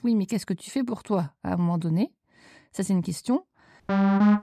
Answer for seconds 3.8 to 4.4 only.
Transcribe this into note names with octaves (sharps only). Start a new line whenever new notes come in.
G3
G#3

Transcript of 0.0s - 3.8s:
Oui, mais qu'est-ce que tu fais pour toi? À un moment donné Ça, c'est une question.